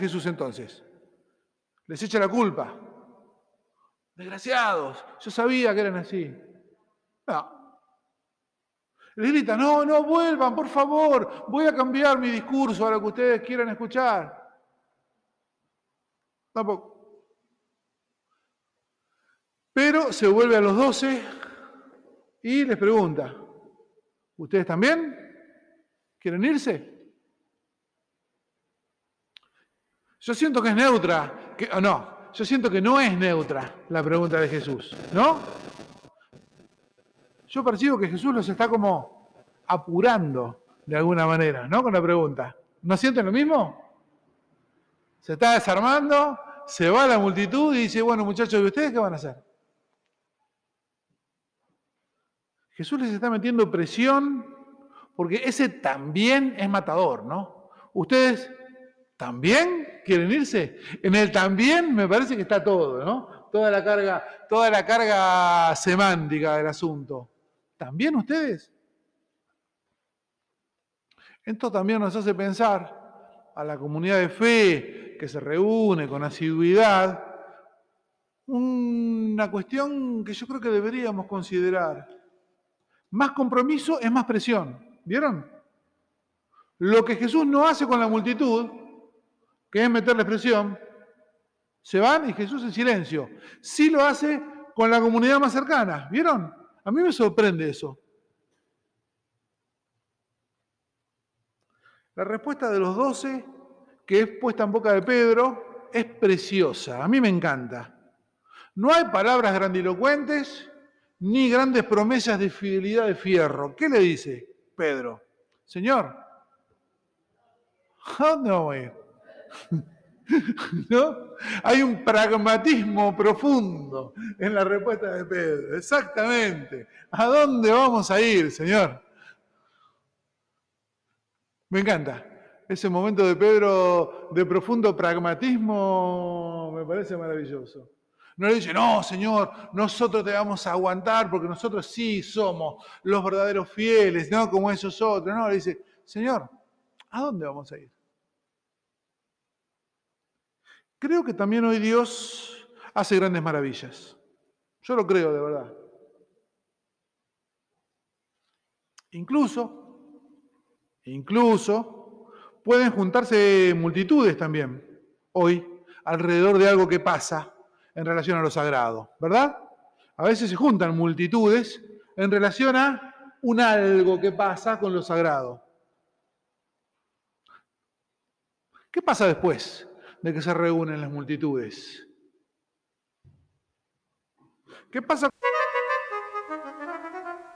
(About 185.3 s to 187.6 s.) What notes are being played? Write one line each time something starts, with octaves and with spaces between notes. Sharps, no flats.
B4 C#5
D#5
C5 D5
B4 C#5
C5 D5
G#4
G#4
D#4
C#4
D4
F4
E4
E4
F#4
F4